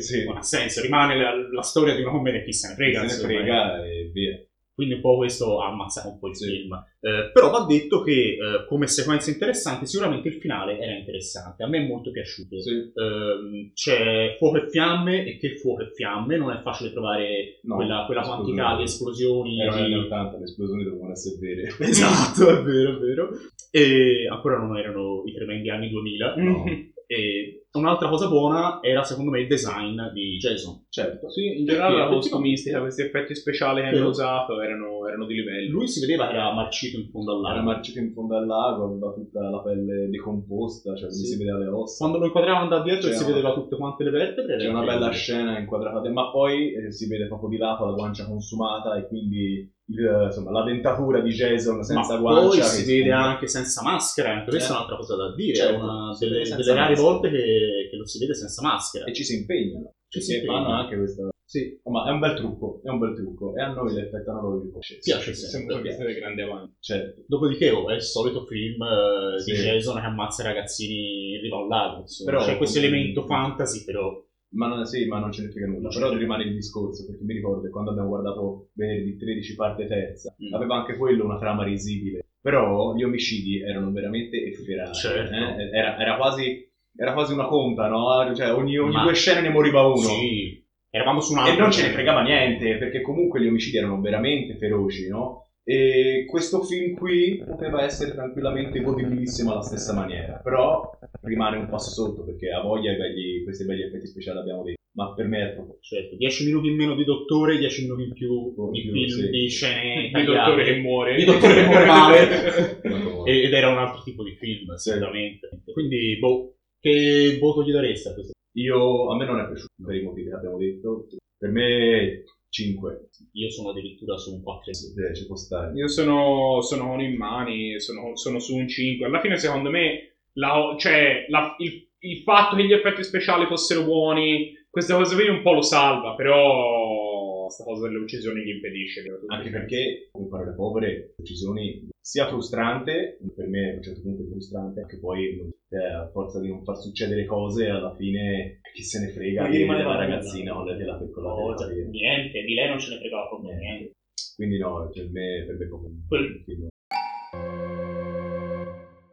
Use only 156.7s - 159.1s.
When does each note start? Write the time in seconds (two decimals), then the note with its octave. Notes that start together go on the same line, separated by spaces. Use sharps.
156.91 G5 G#5 A#5
157.33 F2 C5 C#5